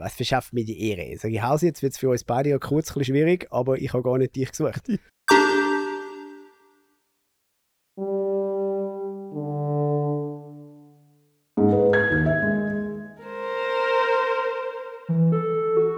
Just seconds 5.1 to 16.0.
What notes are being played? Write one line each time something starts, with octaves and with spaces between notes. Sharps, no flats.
D4 G4 A#5 D6 G6
G3
D3
G#2
B4
G#6
D#2
E5
G#3
A#4 C5
E3
A4
F#4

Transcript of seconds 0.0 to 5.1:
was verschafft mir die Ehre? Sag ich, Hausi, jetzt wird es für uns beide ja kurz ein bisschen schwierig, aber ich habe gar nicht dich gesucht.